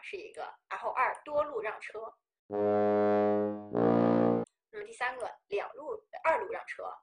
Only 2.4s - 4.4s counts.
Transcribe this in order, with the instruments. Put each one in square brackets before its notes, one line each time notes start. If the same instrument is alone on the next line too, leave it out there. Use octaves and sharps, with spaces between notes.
[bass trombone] G#2
A#1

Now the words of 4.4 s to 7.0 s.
那么第三个两路二路让车。